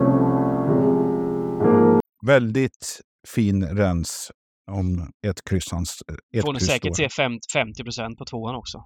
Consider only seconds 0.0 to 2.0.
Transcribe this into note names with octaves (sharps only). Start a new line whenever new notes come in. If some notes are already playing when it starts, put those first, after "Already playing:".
Already playing: C2 C3 F3 A3 C#4
C3 F3 G#3
G#2 F3 A#3